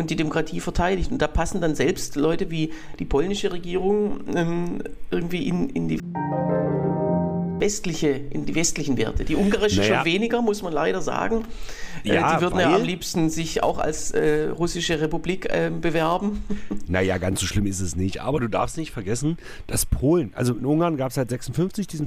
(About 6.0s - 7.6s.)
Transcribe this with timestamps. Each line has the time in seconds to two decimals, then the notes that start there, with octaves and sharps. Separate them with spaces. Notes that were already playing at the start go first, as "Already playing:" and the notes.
Already playing: F3
6.15 D3 G5 A#5
6.32 C5 D#5
6.38 F2
6.49 A4 C5
6.60 D3
6.66 G4 A#4
6.83 F3 D#4 G4
7.06 F2
7.28 F2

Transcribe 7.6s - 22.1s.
westliche, in die westlichen Werte. Die ungarische Naja. schon weniger, muss man leider sagen. Ja, äh, die würden ja am liebsten sich auch als äh, russische Republik äh, bewerben. Naja, ganz so schlimm ist es nicht. Aber du darfst nicht vergessen, dass Polen, also in Ungarn gab es halt 56 diesen